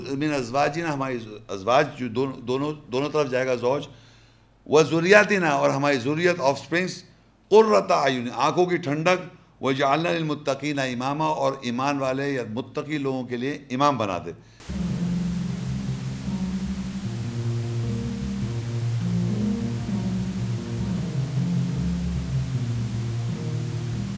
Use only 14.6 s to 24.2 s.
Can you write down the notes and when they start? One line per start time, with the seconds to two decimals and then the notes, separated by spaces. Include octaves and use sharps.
14.69 C2 F#3
14.79 F3
14.88 C3 D#3
14.98 F3
15.09 C2
15.28 C2
15.49 C3
15.68 C2
15.88 C3
16.07 C2
16.26 C2 F#3
16.46 C2
16.66 C2
16.85 C2
17.05 A#2
17.24 A#2
17.45 A#2
17.64 A#2
17.83 C2 A#3
18.03 C2
18.23 C2
18.42 A#2
18.62 A#2
18.82 A#2
19.01 A#2 F3
19.21 A#2
19.30 G#3
19.40 C2 A#3
19.60 A#2
19.79 A#2
19.88 G#3
19.92 F#3
20.00 C2
20.19 C2
20.38 A#2
20.58 A#2
20.77 C2 F#3
20.89 F3
20.97 C3 D#3
21.17 C3
21.36 C3 F3
21.56 C3
21.69 D#3
21.75 C#2 F3
21.96 C#2
22.16 C3
22.35 C3
22.54 A#2
22.74 C2
22.94 A#2
23.13 A#2
23.29 F3
23.32 A#2 D#3
23.52 A#2
23.72 A#2
23.92 C2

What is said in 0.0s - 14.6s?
من ازواجنا، ہماری ازواج جو دونوں دونوں طرف جائے گا زوج۔ وہ ضروریاتنا اور ہماری ضروریت آف اسپرنگس قرۃ آیون آنکھوں کی ٹھنڈک وہ جعلنا للمتقین امامہ اور ایمان والے یا متقی لوگوں کے لیے امام بنا دے۔